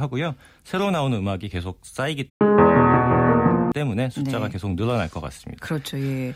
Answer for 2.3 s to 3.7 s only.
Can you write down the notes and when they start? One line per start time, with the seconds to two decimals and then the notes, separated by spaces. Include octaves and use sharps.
2.41 G#3
2.58 E2
2.76 B2
2.93 B2
3.11 E2
3.29 A#3
3.46 F3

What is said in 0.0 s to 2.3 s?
하고요. 새로 나오는 음악이 계속 쌓이기